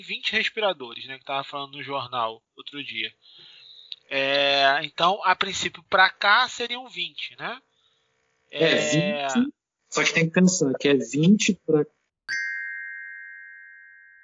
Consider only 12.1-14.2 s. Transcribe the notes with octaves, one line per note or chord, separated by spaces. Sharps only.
G6 G#6 A#6 C7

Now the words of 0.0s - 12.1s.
20 respiradores, né? Que tava falando no jornal outro dia. É, então, a princípio, para cá seriam 20, né? É, é 20. Só que tem que pensar que é 20 para